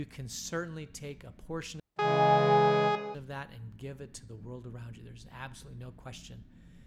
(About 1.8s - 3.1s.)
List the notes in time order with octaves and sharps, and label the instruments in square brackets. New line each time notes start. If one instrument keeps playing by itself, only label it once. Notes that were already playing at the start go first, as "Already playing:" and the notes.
[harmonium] C#3 E3 G#3 [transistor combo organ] G#4